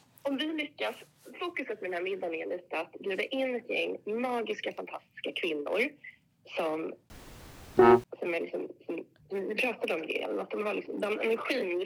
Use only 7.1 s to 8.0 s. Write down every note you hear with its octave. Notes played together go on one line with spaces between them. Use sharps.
A#2 F#4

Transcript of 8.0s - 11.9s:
som är liksom, som, vi pratade om det, att de har liksom, den energin vi